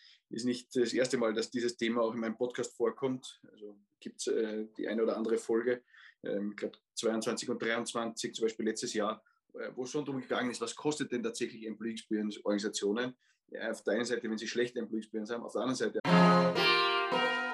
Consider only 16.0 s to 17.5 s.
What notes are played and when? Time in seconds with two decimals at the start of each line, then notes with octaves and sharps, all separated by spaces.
16.05 C3 F3 G#3
16.55 A#3 F4 G4
17.12 B3 A#4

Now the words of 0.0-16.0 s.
ist nicht das erste Mal, dass dieses Thema auch in meinem Podcast vorkommt. Also gibt es äh, die eine oder andere Folge, ähm, ich glaube 22 und 23, zum Beispiel letztes Jahr, äh, wo es schon darum gegangen ist, was kostet denn tatsächlich Employee Experience Organisationen? Ja, auf der einen Seite, wenn sie schlechte Employee Experience haben, auf der anderen Seite